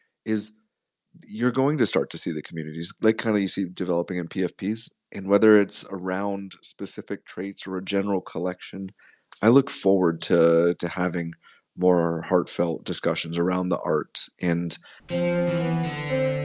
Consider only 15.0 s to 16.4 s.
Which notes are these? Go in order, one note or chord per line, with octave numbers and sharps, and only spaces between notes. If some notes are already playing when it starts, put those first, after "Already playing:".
F3 C4
C4
E3
B3
D3
C4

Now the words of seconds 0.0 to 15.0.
is you're going to start to see the communities like kind of you see developing in PFPs and whether it's around specific traits or a general collection, I look forward to to having more heartfelt discussions around the art and